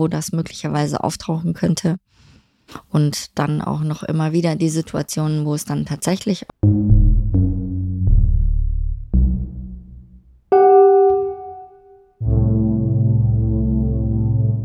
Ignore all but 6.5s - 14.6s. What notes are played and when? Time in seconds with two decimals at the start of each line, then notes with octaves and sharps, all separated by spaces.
6.63 G#2
6.90 D#1
7.34 F#2
8.07 D1
9.14 B1
10.52 G4 F#5
12.20 C2 A2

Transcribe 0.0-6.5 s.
wo das möglicherweise auftauchen könnte. Und dann auch noch immer wieder die Situationen, wo es dann tatsächlich